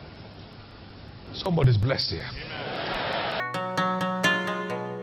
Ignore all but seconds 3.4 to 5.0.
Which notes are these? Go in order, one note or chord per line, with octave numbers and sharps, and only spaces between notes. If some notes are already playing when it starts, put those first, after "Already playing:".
Already playing: B2 F#4
F#3
F#3
F#3
G#3 F4
G#3
B2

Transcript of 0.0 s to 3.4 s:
Somebody's blessed here.